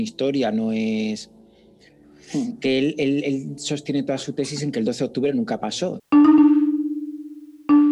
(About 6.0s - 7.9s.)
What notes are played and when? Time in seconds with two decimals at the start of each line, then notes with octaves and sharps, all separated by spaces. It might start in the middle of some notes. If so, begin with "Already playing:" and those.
6.12 D4
6.25 D#4
6.38 D4
7.69 D4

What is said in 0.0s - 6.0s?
historia, no es. Que él, él, sostiene toda su tesis en que el 12 de octubre nunca pasó